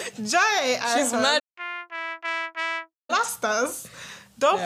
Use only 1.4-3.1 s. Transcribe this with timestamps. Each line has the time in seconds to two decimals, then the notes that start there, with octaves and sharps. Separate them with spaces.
1.59 F4
1.91 E4
2.23 E4
2.57 E4